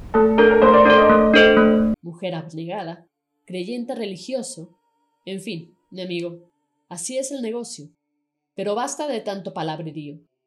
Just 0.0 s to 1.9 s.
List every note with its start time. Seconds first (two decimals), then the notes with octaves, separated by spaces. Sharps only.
0.14 A3 A4
0.38 D4 A4 A#4
0.51 A#4
0.62 A3 C5
0.73 D5
0.85 D4 D5
0.90 A4
0.98 D#5
1.10 A3
1.34 D4 A4 C5 D#5
1.57 A3